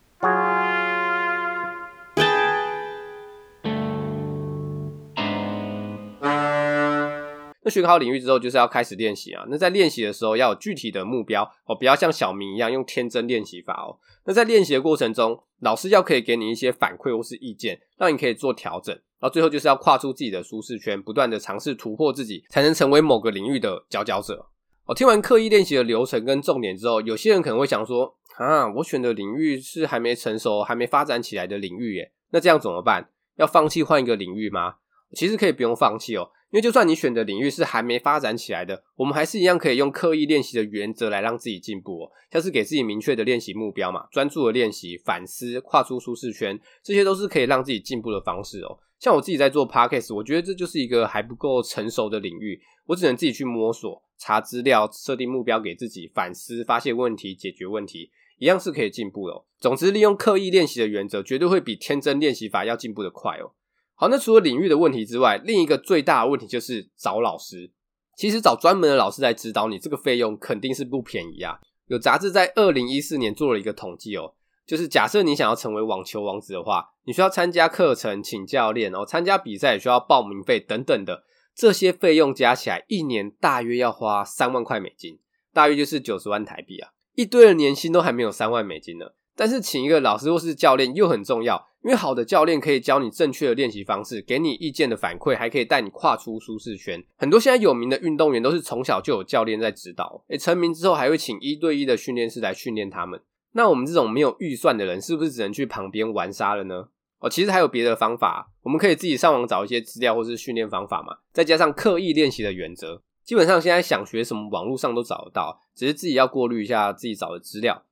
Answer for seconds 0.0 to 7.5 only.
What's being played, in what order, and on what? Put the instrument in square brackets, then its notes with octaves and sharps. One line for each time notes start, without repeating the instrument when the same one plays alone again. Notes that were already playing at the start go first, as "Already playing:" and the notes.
[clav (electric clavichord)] F#3 F#4 G#4 [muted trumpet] F4
[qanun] G#4 B4 G5 A5
[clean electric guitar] D2 G2 A3 A4
G#2 B3 D4 C5 E5 A#5
[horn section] D3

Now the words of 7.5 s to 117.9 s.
那学好领域之后，就是要开始练习啊。那在练习的时候，要有具体的目标哦，不要像小明一样用天真练习法哦。那在练习的过程中，老师要可以给你一些反馈或是意见，让你可以做调整。然后最后就是要跨出自己的舒适圈，不断的尝试突破自己，才能成为某个领域的佼佼者。我听完刻意练习的流程跟重点之后，有些人可能会想说：啊，我选的领域是还没成熟、还没发展起来的领域耶，那这样怎么办？要放弃换一个领域吗？其实可以不用放弃哦。因为就算你选的领域是还没发展起来的，我们还是一样可以用刻意练习的原则来让自己进步哦。像是给自己明确的练习目标嘛，专注的练习、反思、跨出舒适圈，这些都是可以让自己进步的方式哦。像我自己在做 Podcast，我觉得这就是一个还不够成熟的领域，我只能自己去摸索、查资料、设定目标给自己、反思、发现问题、解决问题，一样是可以进步哦。总之，利用刻意练习的原则，绝对会比天真练习法要进步的快哦。好，那除了领域的问题之外，另一个最大的问题就是找老师。其实找专门的老师来指导你，这个费用肯定是不便宜啊。有杂志在二零一四年做了一个统计哦，就是假设你想要成为网球王子的话，你需要参加课程、请教练，然后参加比赛也需要报名费等等的，这些费用加起来一年大约要花三万块美金，大约就是九十万台币啊。一堆的年薪都还没有三万美金呢。但是请一个老师或是教练又很重要，因为好的教练可以教你正确的练习方式，给你意见的反馈，还可以带你跨出舒适圈。很多现在有名的运动员都是从小就有教练在指导，诶，成名之后还会请一对一的训练师来训练他们。那我们这种没有预算的人，是不是只能去旁边玩沙了呢？哦，其实还有别的方法，我们可以自己上网找一些资料或是训练方法嘛，再加上刻意练习的原则，基本上现在想学什么，网络上都找得到，只是自己要过滤一下自己找的资料。